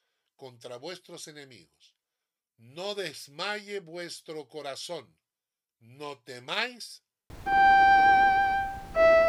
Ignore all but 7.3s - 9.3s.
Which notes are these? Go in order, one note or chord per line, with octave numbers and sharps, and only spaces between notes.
G5
E5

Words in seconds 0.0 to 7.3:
contra vuestros enemigos. No desmaye vuestro corazón, no temáis,